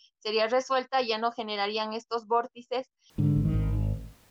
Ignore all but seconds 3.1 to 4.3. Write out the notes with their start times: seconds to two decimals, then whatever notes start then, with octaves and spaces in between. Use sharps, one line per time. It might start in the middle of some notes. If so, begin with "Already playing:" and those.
3.18 G#2 D3
3.36 G#1
3.45 D#3
3.54 G#1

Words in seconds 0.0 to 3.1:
sería resuelta, ya no generarían estos vórtices